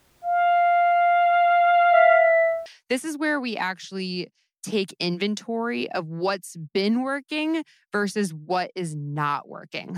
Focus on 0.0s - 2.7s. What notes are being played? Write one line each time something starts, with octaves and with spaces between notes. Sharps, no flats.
F5
E5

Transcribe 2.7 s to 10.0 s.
This is where we actually take inventory of what's been working versus what is not working.